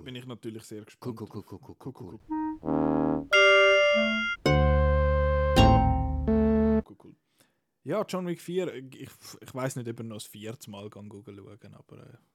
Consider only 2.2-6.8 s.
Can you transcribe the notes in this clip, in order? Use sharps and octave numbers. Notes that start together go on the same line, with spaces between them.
D#4
D#2 C#4
G4 D5 F6 C7 F7
A3
D2 C5 F#5
G#1 D#2 A2 C4 A#5 C#6
A3